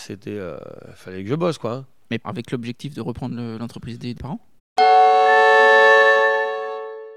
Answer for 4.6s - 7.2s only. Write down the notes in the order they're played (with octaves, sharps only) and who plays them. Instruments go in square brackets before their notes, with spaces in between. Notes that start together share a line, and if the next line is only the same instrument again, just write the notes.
[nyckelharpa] A4 C#5 [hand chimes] F#5
[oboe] A5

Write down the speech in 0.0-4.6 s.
c'était fallait que je bosse quoi. Hein. Mais avec l'objectif de reprendre l'entreprise des parents?